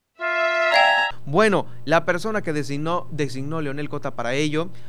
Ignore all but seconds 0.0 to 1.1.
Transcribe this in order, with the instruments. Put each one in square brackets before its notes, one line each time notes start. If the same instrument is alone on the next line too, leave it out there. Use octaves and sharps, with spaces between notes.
[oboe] F4 [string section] E5
[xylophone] D5 F5 G5 [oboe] G#5 [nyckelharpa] A#5